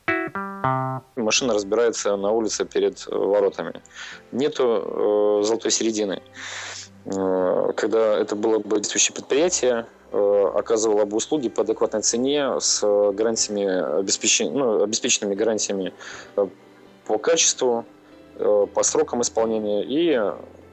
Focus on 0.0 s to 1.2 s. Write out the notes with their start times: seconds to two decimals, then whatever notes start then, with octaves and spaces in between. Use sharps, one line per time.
0.08 E4 F#4
0.35 G3
0.64 C3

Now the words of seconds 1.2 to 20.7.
машина разбирается на улице перед воротами. Нету э, золотой середины. Э, когда это было бы действующее предприятие, э, оказывало бы услуги по адекватной цене с гарантиями, обеспечен... ну, обеспеченными гарантиями э, по качеству, э, по срокам исполнения и